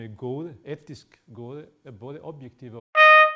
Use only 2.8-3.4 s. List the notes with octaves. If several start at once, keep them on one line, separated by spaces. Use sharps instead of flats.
D#5